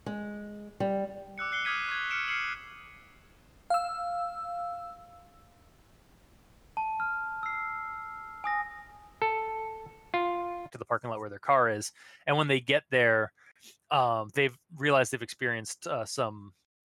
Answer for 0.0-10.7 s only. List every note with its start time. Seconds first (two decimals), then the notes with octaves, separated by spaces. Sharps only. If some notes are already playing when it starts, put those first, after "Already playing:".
0.06 G#3
0.80 G3
1.38 D6 E6 F#6 C#7
1.52 D6 F#6 C7 C#7 G7
1.65 D6 D#6 F6 G#6 B6 D#7
1.89 C#6 G#6
2.11 F6 C#7 D7 E7
2.28 F6 C7 C#7 F#7
3.70 F5 E6
6.77 A5
7.00 F6
7.43 E6 C7
8.44 G#5 D#6 A#6
9.22 A4
10.14 F4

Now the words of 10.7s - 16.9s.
to the parking lot where their car is. And when they get there, um, they've realized they've experienced uh, some